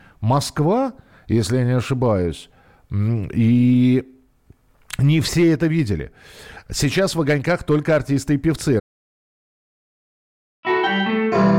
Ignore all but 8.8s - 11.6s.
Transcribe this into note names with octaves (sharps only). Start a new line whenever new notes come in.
E4 F#4 A4
G3 G5
A3 A4
B1 E3 G3 F4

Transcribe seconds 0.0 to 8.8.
Москва, если я не ошибаюсь. И не все это видели. Сейчас в «Огоньках» только артисты и певцы.